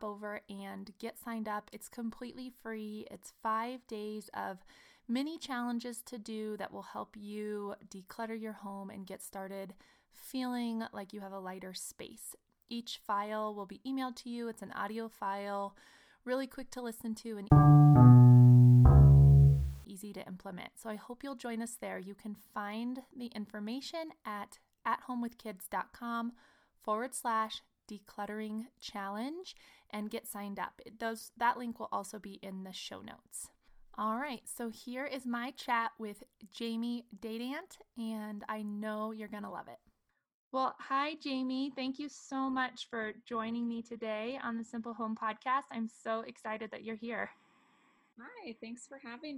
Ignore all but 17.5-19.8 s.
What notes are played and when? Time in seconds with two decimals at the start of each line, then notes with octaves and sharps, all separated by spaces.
17.52 D3
17.95 B2
18.85 C#2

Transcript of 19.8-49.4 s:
easy to implement. So I hope you'll join us there. You can find the information at athomewithkids.com forward slash decluttering challenge and get signed up. It does that link will also be in the show notes. All right, so here is my chat with Jamie Dadant, and I know you're gonna love it. Well, hi, Jamie. Thank you so much for joining me today on the Simple Home Podcast. I'm so excited that you're here. Hi, thanks for having